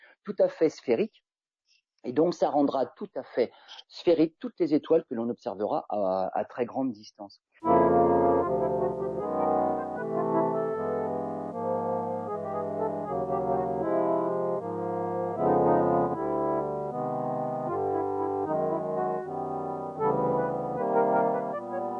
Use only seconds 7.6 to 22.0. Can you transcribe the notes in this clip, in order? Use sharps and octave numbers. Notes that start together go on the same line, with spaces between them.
F2 C#3 F3 A#3 E4
D2 C3 F3 F4
E4
F#4
G4
F#2 D#3 G#3 B3 G#4
A#4
C5
C3 E3 A3 B4
F4
E4
A4
G2 E3 G#3 B3
G#2 F3 A#3
G2 E3 G#3 G#4
G4
G#4
A4
D#2 C#3 F#3 A#3 G#4
G4
G4
F#4
C3 F3 G#3 E4
G#2 F3 A#3
F2 C#3 F3 G#3 B3 E4
D#4
D#4
D2 D3 G3 E4
C3 D#3 G#3 B3
G2 D3 G3 F4
E4
E4
F#2 D#3 G#3 D#4
E4
F#4
F#2 D#3 G3 B3
D2 C#3 E3 G3 B3 A4
B4
C3 D#3 G3 A#3 B4
A#4
A#4
B4
A#2 G3 B3 D5
C#5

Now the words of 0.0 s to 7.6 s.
tout à fait sphériques, et donc, ça rendra tout à fait sphérique toutes les étoiles que l'on observera à, très grande distance.